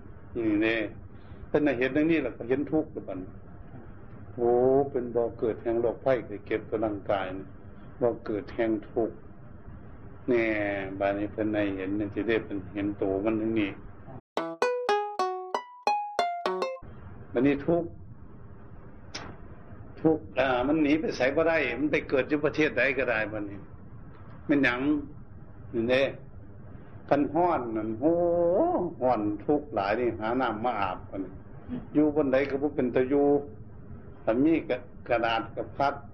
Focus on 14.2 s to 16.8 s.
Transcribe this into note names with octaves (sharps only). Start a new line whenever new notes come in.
E3
B4
G#4
F#4
B5
G#5
F5
F#3
C5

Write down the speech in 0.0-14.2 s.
นี่เน่ถ้าน่ะเห็นอย่างนี้ล่ะก็เห็นทุกข์แล้วบัดนี้โอ้เป็นบ่เกิดแห่งโรคภัยเก็บตัวร่างกายนี่บ่เกิดแห่งทุกข์แน่บาดนี้เพิ่นในเห็นนั่นสิได้เป็นเห็นโตมันทั้งนี้